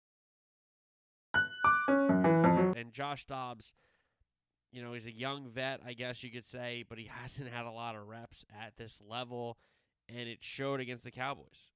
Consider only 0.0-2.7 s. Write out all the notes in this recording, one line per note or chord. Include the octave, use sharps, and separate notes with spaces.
F#6
D6
C#4
F#2
E3
F2
F#3